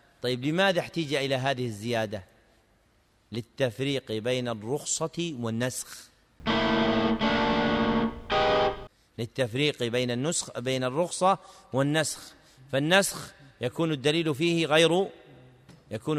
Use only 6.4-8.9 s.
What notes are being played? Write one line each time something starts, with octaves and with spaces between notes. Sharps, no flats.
A3 A#3 E4
A3 A#3 D4
G4 G#4 B4 D#5 G5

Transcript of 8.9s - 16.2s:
للتفريق بين النسخ بين الرخصة والنسخ. فالنسخ يكون الدليل فيه غير يكون